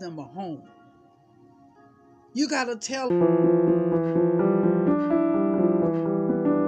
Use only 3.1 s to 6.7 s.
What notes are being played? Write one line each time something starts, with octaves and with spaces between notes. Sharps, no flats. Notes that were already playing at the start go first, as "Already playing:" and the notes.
Already playing: F3
E3
F3
F3
E3
F3
G3
F3
D4
E4
G3
G3
F3
E3
G3
B3
D4